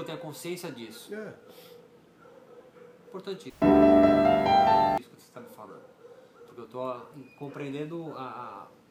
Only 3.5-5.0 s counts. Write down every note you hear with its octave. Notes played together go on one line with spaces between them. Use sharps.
D2 D3 G3 B3 E5
E5
E5
F5
G5
A5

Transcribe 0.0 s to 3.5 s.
tenha consciência disso. É. Importante